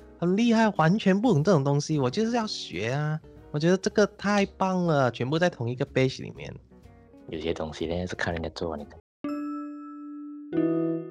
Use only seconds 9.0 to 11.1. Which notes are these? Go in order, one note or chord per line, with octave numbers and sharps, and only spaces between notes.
D4 E6
E3 D#4 F#4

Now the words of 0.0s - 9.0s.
很厉害，完全不懂这种东西，我就是要学啊！我觉得这个太棒了，全部在同一个 base 里面。有些东西呢是看人家做，你